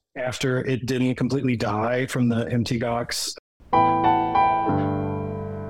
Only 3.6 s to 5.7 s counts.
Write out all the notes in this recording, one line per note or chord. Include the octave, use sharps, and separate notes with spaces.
A2 E3 B3 G5 B5
F#5 A5
G5 B5
G2 D3 A3